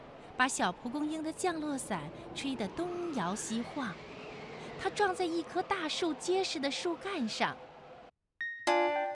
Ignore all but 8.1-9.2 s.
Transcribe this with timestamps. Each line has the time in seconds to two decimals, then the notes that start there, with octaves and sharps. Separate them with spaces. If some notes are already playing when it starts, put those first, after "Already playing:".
8.41 A#6
8.67 D4 F4 F5 G#5
8.96 G5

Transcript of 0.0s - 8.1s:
把小蒲公英的降落伞吹得东摇西晃。它撞在一棵大树结实的树干上，